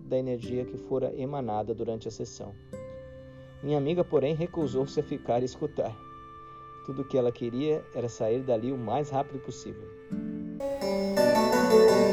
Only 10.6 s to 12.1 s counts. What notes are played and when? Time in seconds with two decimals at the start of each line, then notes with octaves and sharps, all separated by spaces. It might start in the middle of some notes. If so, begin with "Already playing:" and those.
Already playing: C#4 C#5
10.82 G3
11.17 B2 D4 D5
11.35 A3 A4
11.52 F#3 B3 B4
11.70 A3 A4
11.88 B2 G3 G4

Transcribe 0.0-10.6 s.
da energia que fora emanada durante a sessão. Minha amiga, porém, recusou-se a ficar e escutar. Tudo o que ela queria era sair dali o mais rápido possível.